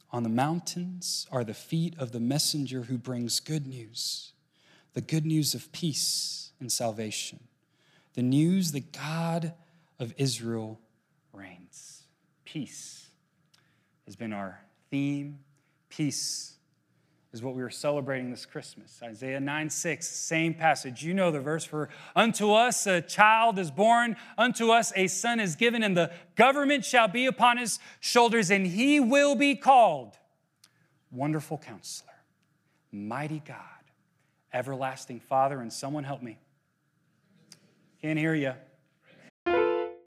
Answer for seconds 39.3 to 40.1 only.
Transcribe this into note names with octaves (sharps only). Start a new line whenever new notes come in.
F4 A4 B4 F5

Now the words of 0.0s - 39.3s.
On the mountains are the feet of the messenger who brings good news, the good news of peace and salvation, the news that God of Israel reigns. Peace has been our theme. Peace is what we were celebrating this Christmas. Isaiah 9 6, same passage. You know the verse for unto us a child is born, unto us a son is given, and the government shall be upon his shoulders, and he will be called Wonderful Counselor, Mighty God, Everlasting Father, and someone help me. Can't hear you.